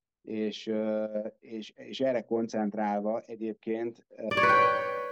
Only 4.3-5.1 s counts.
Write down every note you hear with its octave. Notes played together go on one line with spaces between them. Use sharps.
D5
C#5
B4
G5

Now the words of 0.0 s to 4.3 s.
és, és, és erre koncentrálva egyébként